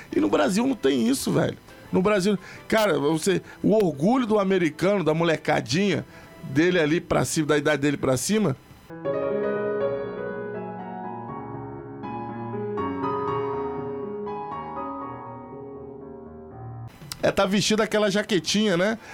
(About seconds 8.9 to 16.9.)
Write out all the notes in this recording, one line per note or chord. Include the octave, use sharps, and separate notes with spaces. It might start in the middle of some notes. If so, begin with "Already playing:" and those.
Already playing: E3
C#3 C#5
D#5
A#4 C#5
G#3
B4 D#5
C#3
B1 A#4 C#5
F#3
G#4 B4
A#2
F#3 E5 G#5
A#3 F#5 A#5
A#2 G#5 B5
C#2 A#5 C#6
C#2
C#2
A#2 G#5 B5
A#2
G#3
F#2 A#5 C#6
C#3 B5 D#6
C#3 A#5 C#6
E2
C#3
G#3
D#3 G#5 B5
D#2 A#5 C#6
C#4 B5 D#6
E1 A#5 C#6
E1
C#3
D#2
D#2
D#2
A#1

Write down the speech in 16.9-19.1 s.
é tá vestido aquela jaquetinha, né?